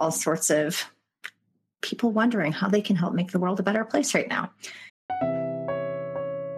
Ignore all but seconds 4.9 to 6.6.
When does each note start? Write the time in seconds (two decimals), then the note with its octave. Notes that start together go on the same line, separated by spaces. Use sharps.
5.10 F#5
5.21 C3 E3 E5
5.68 C#5
6.16 C#5